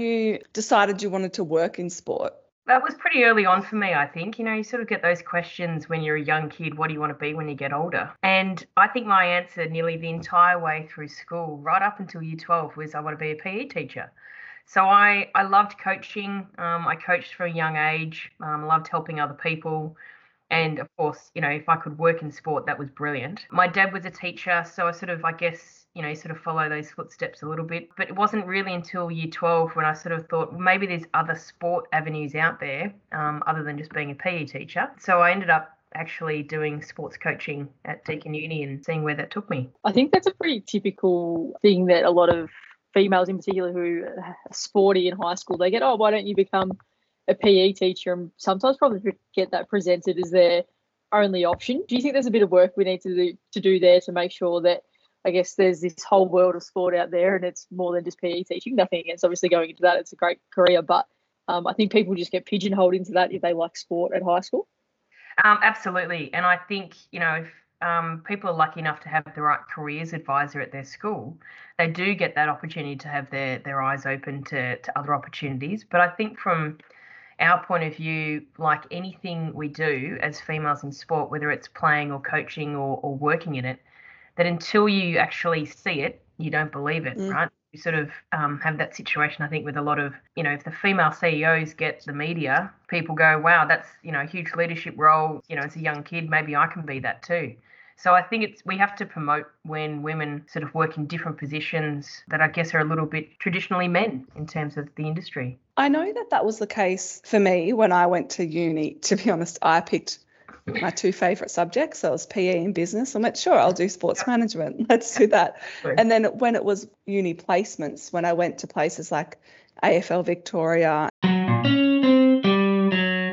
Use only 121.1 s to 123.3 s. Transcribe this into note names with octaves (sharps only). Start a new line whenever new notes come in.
F#3
A#2
C#4
C4
G3
F#3